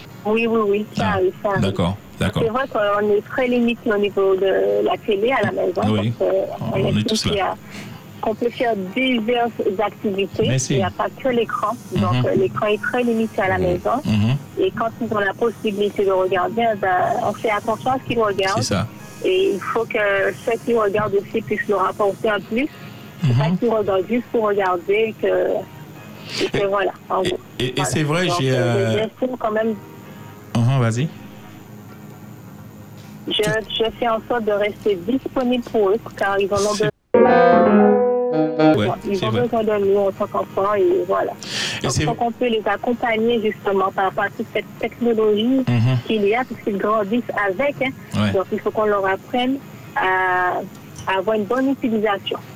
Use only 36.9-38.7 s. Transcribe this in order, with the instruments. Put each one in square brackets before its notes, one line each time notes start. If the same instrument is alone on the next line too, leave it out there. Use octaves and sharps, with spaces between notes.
[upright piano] A#3
[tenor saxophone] F3 [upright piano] B3
[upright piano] A3
G#3
B3
[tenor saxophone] D#3
D#3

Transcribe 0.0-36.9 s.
Oui, oui, oui, ça arrive, ça arrive. D'accord, d'accord. C'est vrai qu'on est très limité au niveau de la télé à la maison. Oui. on On est tous a- qu'on peut faire diverses activités. Merci. Il n'y a pas que l'écran. Donc, Mhm. euh, l'écran est très limité à la maison. Mhm. Et quand ils ont la possibilité de regarder, eh ben, on fait attention à ce qu'ils regardent. C'est ça. Et il faut que ceux qui regardent aussi puissent leur apporter un plus. Mhm. Pas qu'ils regardent juste pour regarder que, et que voilà. en gros. Et, et Voilà. c'est vrai, Donc, j'ai. euh, euh, quand même mhm, Vas-y. Je, je fais en sorte de rester disponible pour eux car ils en ont besoin.